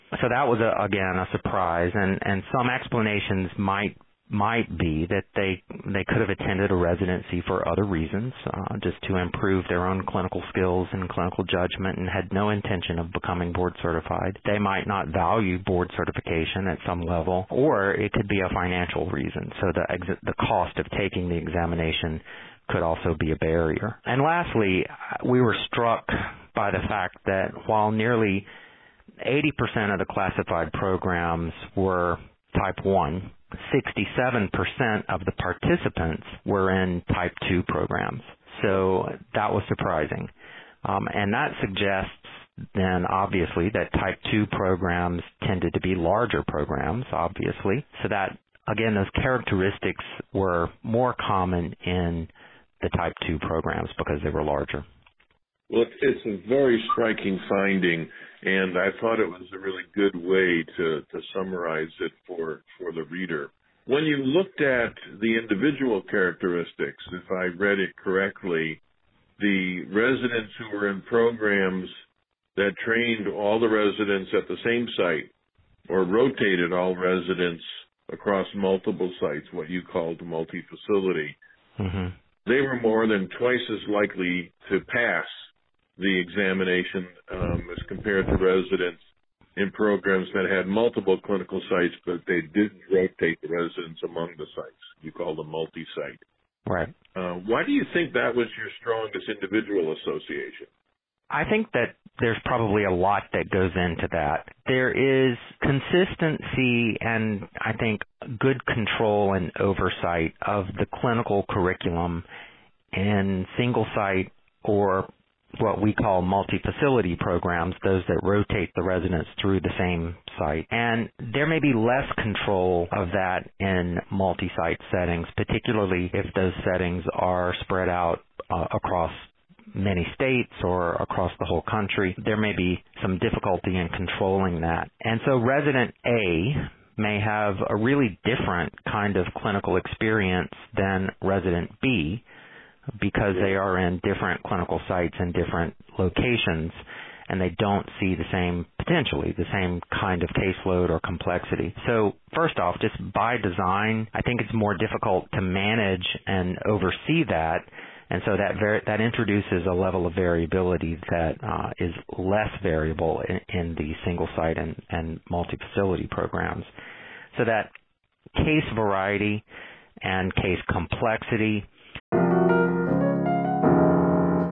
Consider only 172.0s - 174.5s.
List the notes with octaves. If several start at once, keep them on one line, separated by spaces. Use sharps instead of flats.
C2 C3 F3 F4
F#4
A#4
A#4
C#2 C#3 F3 C5
C#5
F5
F#5
F1 D#2 C#3 F3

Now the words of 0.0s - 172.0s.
So that was a, again a surprise and and some explanations might might be that they they could have attended a residency for other reasons, uh, just to improve their own clinical skills and clinical judgment, and had no intention of becoming board certified. They might not value board certification at some level, or it could be a financial reason. So the ex- the cost of taking the examination could also be a barrier. And lastly, we were struck by the fact that while nearly 80% of the classified programs were type 1 67% of the participants were in type 2 programs. So that was surprising. Um, and that suggests then obviously that type 2 programs tended to be larger programs, obviously. So that, again, those characteristics were more common in the type 2 programs because they were larger. Well, it's a very striking finding, and I thought it was a really good way to, to summarize it for, for the reader. When you looked at the individual characteristics, if I read it correctly, the residents who were in programs that trained all the residents at the same site or rotated all residents across multiple sites, what you called multi-facility, mm-hmm. they were more than twice as likely to pass the examination um, as compared to residents in programs that had multiple clinical sites, but they didn't rotate the residents among the sites. You call them multi-site. Right. Uh, why do you think that was your strongest individual association? I think that there's probably a lot that goes into that. There is consistency and I think good control and oversight of the clinical curriculum in single site or what we call multi-facility programs, those that rotate the residents through the same site. And there may be less control of that in multi-site settings, particularly if those settings are spread out uh, across many states or across the whole country, there may be some difficulty in controlling that. And so resident A may have a really different kind of clinical experience than resident B because they are in different clinical sites and different locations and they don't see the same potentially the same kind of caseload or complexity. So first off, just by design, I think it's more difficult to manage and oversee that and so that ver- that introduces a level of variability that uh, is less variable in, in the single site and, and multi facility programs. So that case variety and case complexity